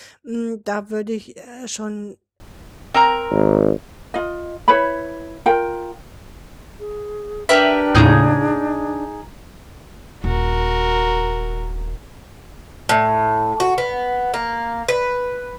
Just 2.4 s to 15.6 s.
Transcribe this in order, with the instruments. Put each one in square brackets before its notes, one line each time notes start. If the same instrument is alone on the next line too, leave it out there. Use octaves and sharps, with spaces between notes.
[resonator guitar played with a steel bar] C4 A#4 A#5
[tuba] G#1
[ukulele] F4 D#5
E4 B4 C#5 B5
F4 A#4 G5
[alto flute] G#4
[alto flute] D4 [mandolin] G4 A#4 B4 [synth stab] E5
[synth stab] D#2 A2 C#3 [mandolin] D#4 G#4 G6
[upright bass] D#1 [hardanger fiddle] F#4 A#4
[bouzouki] A2
F#4
B3
A#3
B4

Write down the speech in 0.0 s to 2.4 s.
Mm, Da würde ich äh, schon